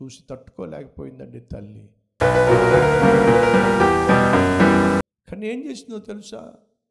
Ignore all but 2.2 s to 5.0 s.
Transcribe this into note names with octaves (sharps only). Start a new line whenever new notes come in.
B1 B4
B4
A#2 F#3 B3 A#4
A#4
D2 B4
A#4
B4
C#3 G3 A#3 A#4
B4
A#2 A#4
B4
A#4
G3 B3 B4
A#4
E2 G4
B2 G3 B3
F#2
E3 G3 B3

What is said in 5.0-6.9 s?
కానీ ఏం చేసిందో తెలుసా?